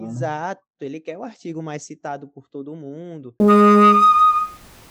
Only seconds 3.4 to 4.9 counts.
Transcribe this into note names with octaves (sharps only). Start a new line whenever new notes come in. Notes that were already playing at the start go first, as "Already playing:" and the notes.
Already playing: G#3
D#6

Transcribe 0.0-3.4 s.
Né? Exato. Né? Ele quer o artigo mais citado por todo mundo.